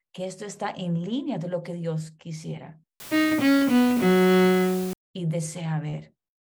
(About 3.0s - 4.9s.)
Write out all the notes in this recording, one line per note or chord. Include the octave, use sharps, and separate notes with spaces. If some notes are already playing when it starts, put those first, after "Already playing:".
D#4
C#4
B3
F#3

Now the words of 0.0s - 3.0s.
que esto está en línea de lo que Dios quisiera